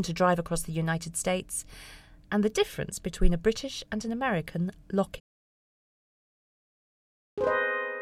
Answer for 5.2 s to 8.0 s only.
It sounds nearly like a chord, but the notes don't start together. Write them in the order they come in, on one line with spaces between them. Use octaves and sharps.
G#4 C5 B4 D#5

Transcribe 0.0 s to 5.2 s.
to drive across the United States, and the difference between a British and an American lock